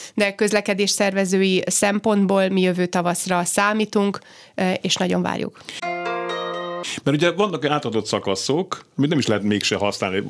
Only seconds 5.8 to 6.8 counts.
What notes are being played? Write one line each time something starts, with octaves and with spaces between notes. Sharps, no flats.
F3 F4
A#3
D#5
D#5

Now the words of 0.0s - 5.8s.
de közlekedés szervezői szempontból mi jövő tavaszra számítunk, és nagyon várjuk.